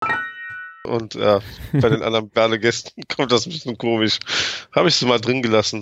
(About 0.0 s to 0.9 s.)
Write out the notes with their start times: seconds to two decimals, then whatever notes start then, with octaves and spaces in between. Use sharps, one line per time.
0.02 E6
0.06 D7
0.09 A#6
0.13 F#6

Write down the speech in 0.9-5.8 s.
Und ja, bei den anderen Badegästen kommt das ein bisschen komisch. Habe ich sie mal drin gelassen.